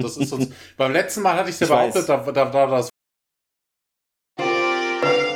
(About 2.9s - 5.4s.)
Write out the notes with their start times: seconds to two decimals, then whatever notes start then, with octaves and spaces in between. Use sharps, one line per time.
4.39 C4 F4 G4 A#4 C5 D5
5.03 D3 B4 F5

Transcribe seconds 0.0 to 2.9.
Das ist uns, beim letzten Mal hatte ich es ja behauptet, da, da, da, das